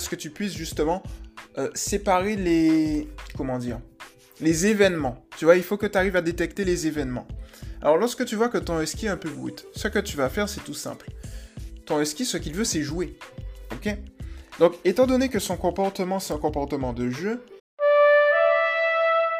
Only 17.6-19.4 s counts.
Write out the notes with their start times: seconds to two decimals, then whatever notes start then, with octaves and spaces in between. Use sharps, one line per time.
17.80 D5
18.32 E5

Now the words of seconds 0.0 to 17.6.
à ce que tu puisses justement euh, séparer les. Comment dire Les événements. Tu vois, il faut que tu arrives à détecter les événements. Alors, lorsque tu vois que ton husky est un peu brut, ce que tu vas faire, c'est tout simple. Ton husky, ce qu'il veut, c'est jouer. Ok? Donc, étant donné que son comportement, c'est un comportement de jeu,